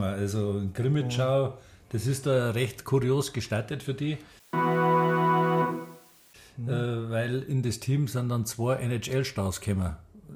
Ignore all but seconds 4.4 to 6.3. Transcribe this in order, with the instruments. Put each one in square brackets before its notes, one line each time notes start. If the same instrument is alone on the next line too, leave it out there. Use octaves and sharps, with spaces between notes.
[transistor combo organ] E3 B3 F#4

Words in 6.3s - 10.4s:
mhm. äh, weil in das Team sind dann zwei NHL-Stars gekommen.